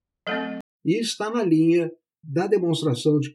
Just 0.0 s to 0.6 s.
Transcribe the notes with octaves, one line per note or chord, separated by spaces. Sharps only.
F#3 A3 C4 A4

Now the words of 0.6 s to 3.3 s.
e está na linha da demonstração de que